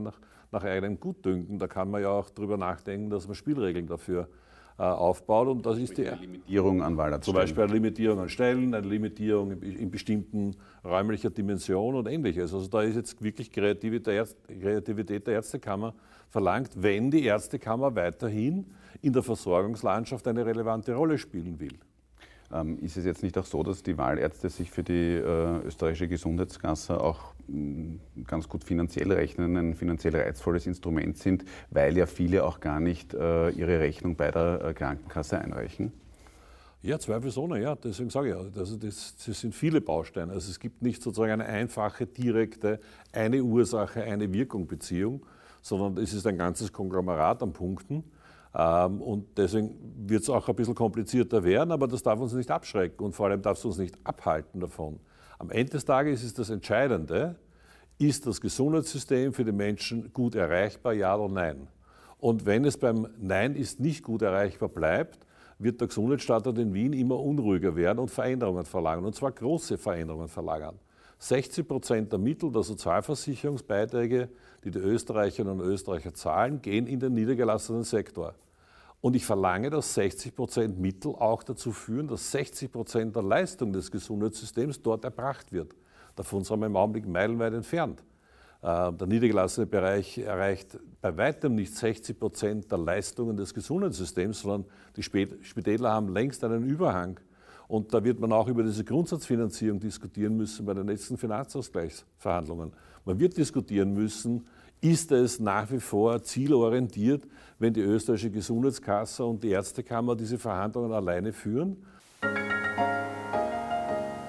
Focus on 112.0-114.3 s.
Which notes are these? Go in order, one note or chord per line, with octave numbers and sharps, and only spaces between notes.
G#2 G#3 C#4 F6 A#6
G#6 C#7
F6 A#6
F6 A#6
G#2 G#3 C#4 F5 A#5
C#2 C#3 A#3 D#5 G#5
F5
F5
C#2 C#3 A#3 D#5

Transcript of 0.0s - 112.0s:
nach, nach eigenem Gutdünken. Da kann man ja auch darüber nachdenken, dass man Spielregeln dafür äh, aufbaut. Und das ist die eine Limitierung an Wahlarztstellen. Zum Beispiel eine Limitierung an Stellen, eine Limitierung in, bestimmten räumlicher Dimension und ähnliches. Also da ist jetzt wirklich Kreativität der Ärztekammer verlangt, wenn die Ärztekammer weiterhin in der Versorgungslandschaft eine relevante Rolle spielen will. Ähm, ist es jetzt nicht auch so, dass die Wahlärzte sich für die äh, österreichische Gesundheitskasse auch mm, ganz gut finanziell rechnen, ein finanziell reizvolles Instrument sind, weil ja viele auch gar nicht äh, ihre Rechnung bei der äh, Krankenkasse einreichen? Ja, zweifelsohne, ja. Deswegen sage ich ja, also das, das sind viele Bausteine. Also es gibt nicht sozusagen eine einfache, direkte, eine Ursache, eine Wirkung-Beziehung, sondern es ist ein ganzes Konglomerat an Punkten. Ähm, und deswegen wird es auch ein bisschen komplizierter werden, aber das darf uns nicht abschrecken und vor allem darf es uns nicht abhalten davon. Am Ende des Tages ist das Entscheidende, ist das Gesundheitssystem für die Menschen gut erreichbar, ja oder nein? Und wenn es beim Nein ist nicht gut erreichbar bleibt, wird der Gesundheitsstandort in Wien immer unruhiger werden und Veränderungen verlangen, und zwar große Veränderungen verlangen. 60 Prozent der Mittel der Sozialversicherungsbeiträge, die die Österreicherinnen und Österreicher zahlen, gehen in den niedergelassenen Sektor. Und ich verlange, dass 60 Prozent Mittel auch dazu führen, dass 60 Prozent der Leistung des Gesundheitssystems dort erbracht wird. Davon sind wir im Augenblick meilenweit entfernt. Äh, der niedergelassene Bereich erreicht bei weitem nicht 60 Prozent der Leistungen des Gesundheitssystems, sondern die Spitäler haben längst einen Überhang und da wird man auch über diese Grundsatzfinanzierung diskutieren müssen bei den nächsten Finanzausgleichsverhandlungen. Man wird diskutieren müssen, ist es nach wie vor zielorientiert, wenn die österreichische Gesundheitskasse und die Ärztekammer diese Verhandlungen alleine führen